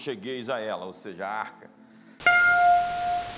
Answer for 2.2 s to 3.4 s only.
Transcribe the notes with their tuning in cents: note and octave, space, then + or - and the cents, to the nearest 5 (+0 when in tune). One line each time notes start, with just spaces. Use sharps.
F5 +20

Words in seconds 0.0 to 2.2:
chegueis a ela, ou seja, a arca,